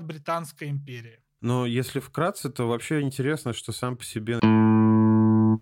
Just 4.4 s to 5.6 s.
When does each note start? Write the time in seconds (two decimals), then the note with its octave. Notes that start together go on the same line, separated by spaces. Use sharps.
4.43 A2